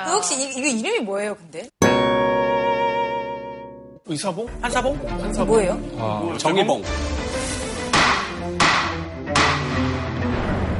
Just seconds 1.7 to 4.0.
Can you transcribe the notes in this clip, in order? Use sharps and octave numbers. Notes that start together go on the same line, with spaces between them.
C#2 B2 A#4 C#5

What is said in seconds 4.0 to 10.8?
의사봉? 한사봉? 뭐예요? 정의봉.